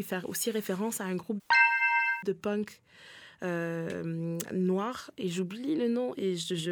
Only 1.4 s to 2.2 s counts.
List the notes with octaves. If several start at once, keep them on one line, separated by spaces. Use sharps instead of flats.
A#5 G6 C7 E7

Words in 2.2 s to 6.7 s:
de punk euh, noir, et j'oublie le nom, et je, je,